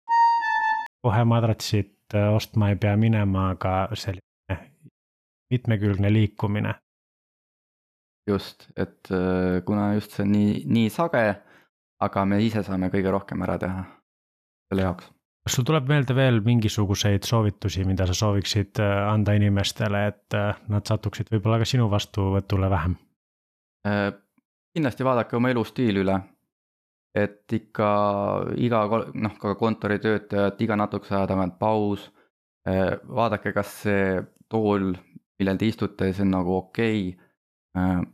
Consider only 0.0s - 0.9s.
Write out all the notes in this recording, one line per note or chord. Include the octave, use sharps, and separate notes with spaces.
A#5
A5
A5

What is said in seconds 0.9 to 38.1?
kohe madratsit äh, ostma ei pea minema, aga selline mitmekülgne liikumine. just, et äh, kuna just see on nii, nii sage, aga me ise saame kõige rohkem ära teha selle jaoks kas sul tuleb meelde veel mingisuguseid soovitusi, mida sa sooviksid äh, anda inimestele, et äh, nad satuksid võib-olla ka sinu vastuvõtule vähem? Äh, kindlasti vaadake oma elustiili üle. et ikka iga noh, ka kontoritöötajad iga natukese aja tagant paus. vaadake, kas see tool, millel te istute, see on nagu okei okay..